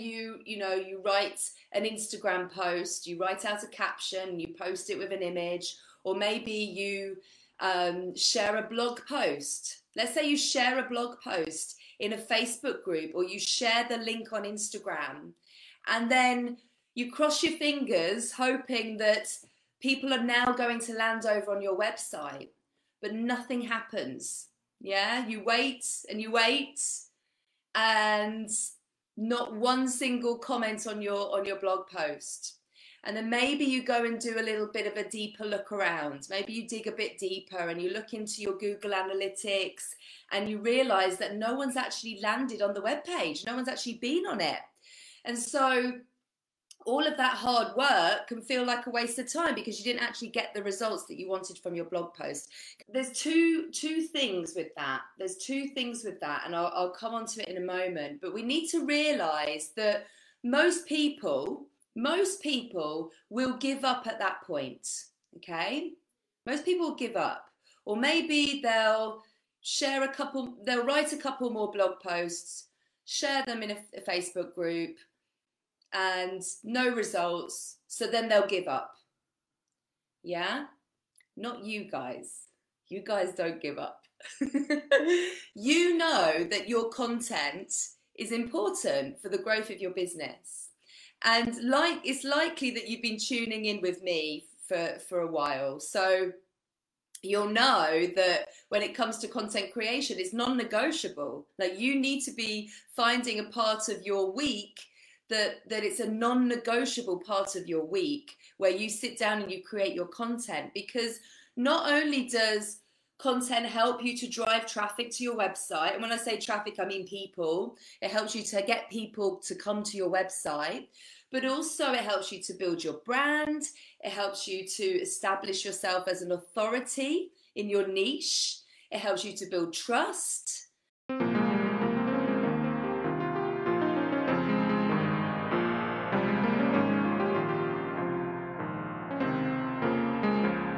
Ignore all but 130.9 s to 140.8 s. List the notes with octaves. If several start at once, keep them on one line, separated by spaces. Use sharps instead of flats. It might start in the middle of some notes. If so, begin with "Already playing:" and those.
C4
C2 A#2 F3 A#3
G#3
G3
G#3
C#2 C3 F3 A#3
C4
C4
C#4
G#3
D#2 D#3 A#3
C4
G4
C2 C3 D#3 F4
F4
G4
A#1 A#2 F3 F4
D#4
C#4
C#4
F2 C#3 F3 C4
G#3
G#3
G#1 G2 D#3
A#1 A#2 F3
C#2 C3 F3 G3
G#3
A#3
C#4
G#1 G#2 D#3 C#4
G#3
F4
G4
A#1 G#2 D#3 F4
G4
C#2 C3 F3 F4
A#1 G#2 D#3
C#4
C#2 C3 D#3 C4
F2 C#3 F3 A#3
G#3
C#2 C#3 F3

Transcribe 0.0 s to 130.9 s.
you, you know, you write an Instagram post, you write out a caption, you post it with an image, or maybe you um, share a blog post. Let's say you share a blog post in a Facebook group or you share the link on Instagram and then you cross your fingers hoping that people are now going to land over on your website, but nothing happens. Yeah, you wait and you wait and not one single comment on your on your blog post and then maybe you go and do a little bit of a deeper look around. Maybe you dig a bit deeper and you look into your Google Analytics and you realize that no one's actually landed on the web page, no one's actually been on it. And so all of that hard work can feel like a waste of time because you didn't actually get the results that you wanted from your blog post. There's two two things with that. There's two things with that, and I'll, I'll come on to it in a moment. But we need to realize that most people most people will give up at that point. Okay? Most people give up. Or maybe they'll share a couple, they'll write a couple more blog posts, share them in a, a Facebook group, and no results. So then they'll give up. Yeah? Not you guys. You guys don't give up. you know that your content is important for the growth of your business and like it's likely that you've been tuning in with me for for a while. So you'll know that when it comes to content creation it's non-negotiable. Like you need to be finding a part of your week that that it's a non-negotiable part of your week where you sit down and you create your content. Because not only does content help you to drive traffic to your website. And when I say traffic, I mean people. It helps you to get people to come to your website, but also it helps you to build your brand. It helps you to establish yourself as an authority in your niche. It helps you to build trust.